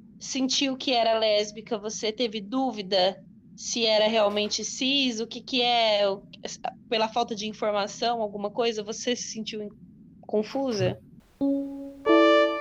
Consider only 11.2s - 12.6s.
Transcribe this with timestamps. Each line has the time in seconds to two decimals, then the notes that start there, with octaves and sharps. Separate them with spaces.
11.41 C#4
12.06 E4 A4 D5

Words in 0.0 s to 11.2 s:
sentiu que era lésbica, você teve dúvida se era realmente cis, o que, que é, pela falta de informação, alguma coisa, você se sentiu confusa?